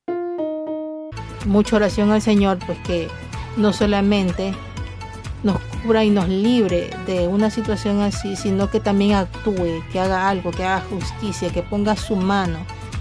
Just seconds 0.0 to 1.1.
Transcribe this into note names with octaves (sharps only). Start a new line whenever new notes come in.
F4
D#4
D#4